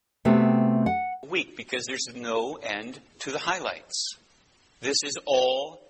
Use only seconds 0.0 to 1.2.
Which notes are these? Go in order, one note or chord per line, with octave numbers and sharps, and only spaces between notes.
C3 A3 B3 C4 F#4
F#5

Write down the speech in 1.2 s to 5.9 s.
week because there's no end to the highlights. This is all